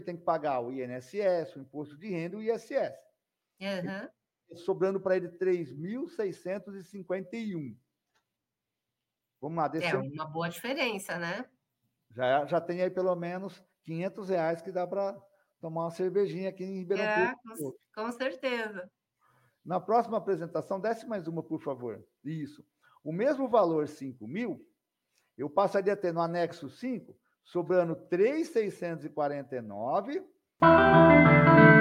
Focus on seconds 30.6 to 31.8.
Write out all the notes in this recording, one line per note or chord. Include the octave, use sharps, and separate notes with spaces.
E2 E4
G4
E2 E4
D4
D3 D4
E4
A3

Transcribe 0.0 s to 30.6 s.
tem que pagar o INSS, o imposto de renda e o ISS. Uhum. Sobrando para ele 3.651. Vamos lá, É uma boa diferença, né? Já, já tem aí pelo menos 500 reais que dá para tomar uma cervejinha aqui em Ribeirão é, Com, com certeza. Na próxima apresentação, desce mais uma, por favor. Isso. O mesmo valor, 5 mil, eu passaria a ter no anexo 5 sobrando 3,649